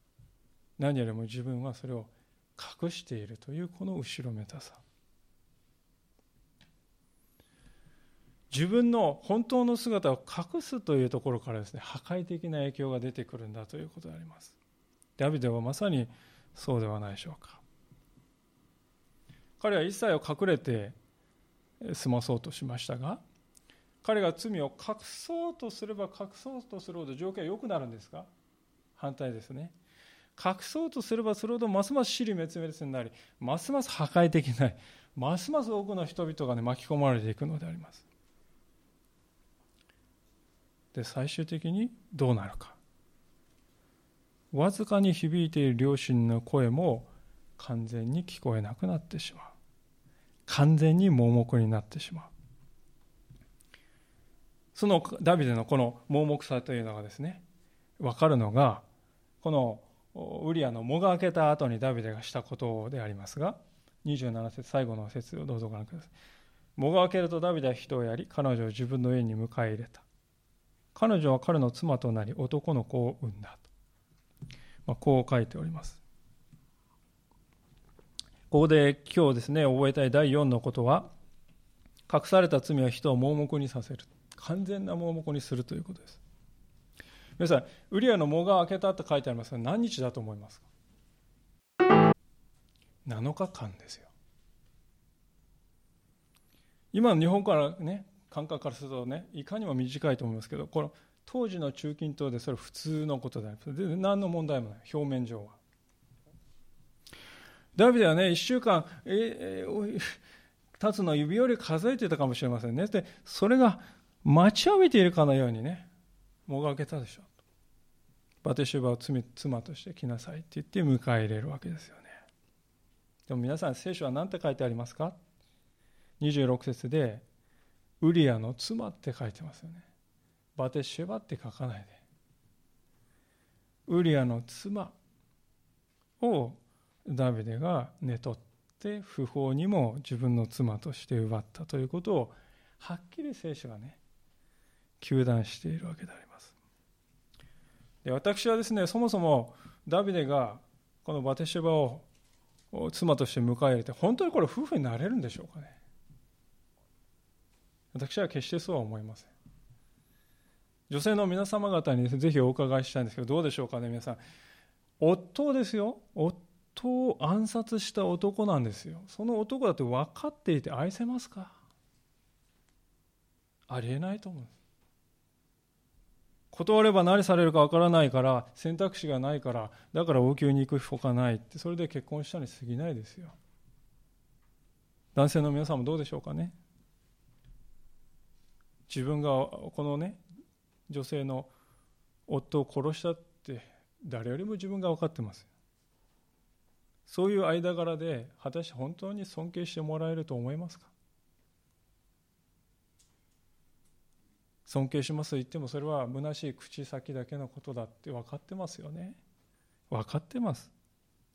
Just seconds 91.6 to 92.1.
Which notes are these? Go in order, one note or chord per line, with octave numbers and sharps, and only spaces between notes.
F#4
A2 E3 A3 G4